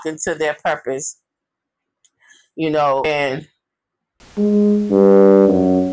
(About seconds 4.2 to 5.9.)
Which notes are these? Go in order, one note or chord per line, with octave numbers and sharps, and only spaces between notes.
G#3
G2
F#2